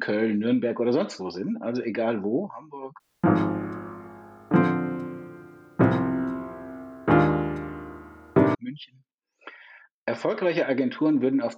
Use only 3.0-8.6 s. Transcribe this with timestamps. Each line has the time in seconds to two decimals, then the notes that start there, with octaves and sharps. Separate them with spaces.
3.24 G#1 G#2 F3
4.51 D3 F3 C4
5.79 C2 C3 F3
7.08 D#2 D#3 G#3 D4 F4
8.36 C3 D#3 G3 D4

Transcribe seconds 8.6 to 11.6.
München. Erfolgreiche Agenturen würden auf